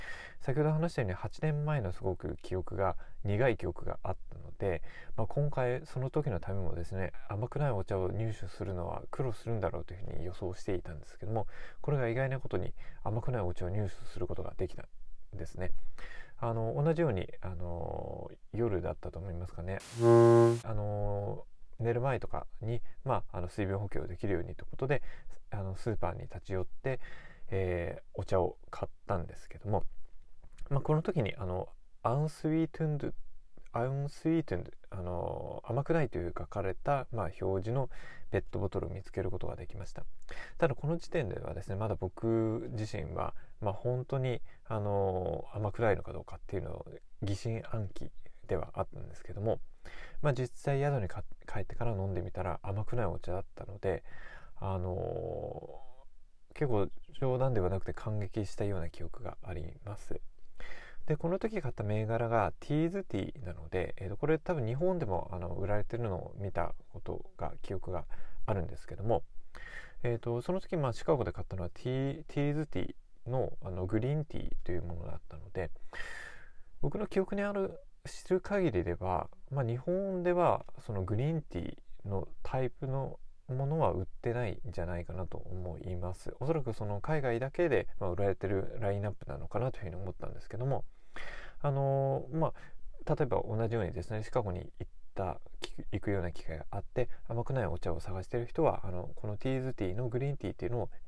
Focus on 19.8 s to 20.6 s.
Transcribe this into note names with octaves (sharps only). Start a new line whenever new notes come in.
A#2